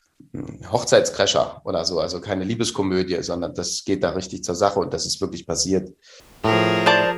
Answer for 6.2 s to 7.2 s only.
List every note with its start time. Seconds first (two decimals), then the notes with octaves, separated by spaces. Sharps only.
6.44 A2 F3 G#4 A#4
6.86 C5 D5 A5